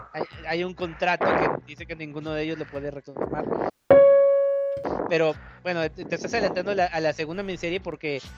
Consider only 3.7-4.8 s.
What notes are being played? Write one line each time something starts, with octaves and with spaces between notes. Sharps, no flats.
C#5